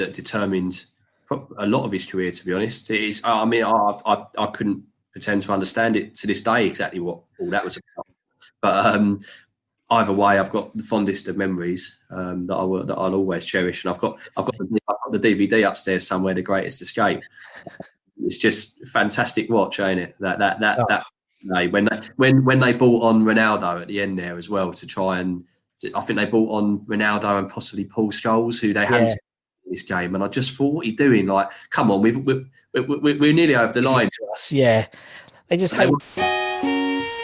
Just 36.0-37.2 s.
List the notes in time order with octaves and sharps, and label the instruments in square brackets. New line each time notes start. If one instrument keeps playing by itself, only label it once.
[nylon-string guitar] F#4 F#5 [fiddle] D#5 G#5
[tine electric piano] C#4 [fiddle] A#4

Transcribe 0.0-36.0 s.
that determined a lot of his career. To be honest, it is. I mean, I, I, I couldn't pretend to understand it to this day exactly what all that was about. But um, either way, I've got the fondest of memories um, that I will, that I'll always cherish, and I've got I've got the, I've got the DVD upstairs somewhere, The Greatest Escape. It's just fantastic watch, ain't it? That that that oh. that when they, when when they brought on Ronaldo at the end there as well to try and I think they bought on Ronaldo and possibly Paul Scholes, who they yeah. in this game, and I just thought, what are you doing? Like, come on, we've, we're, we're, we're nearly over the line. Yeah, they just hated